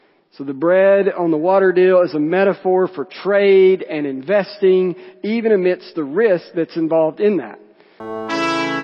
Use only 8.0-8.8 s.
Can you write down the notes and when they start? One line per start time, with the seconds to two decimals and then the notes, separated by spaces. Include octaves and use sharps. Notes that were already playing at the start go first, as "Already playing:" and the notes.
Already playing: A2 A3
8.28 C#3 E3 A3 C#4 E4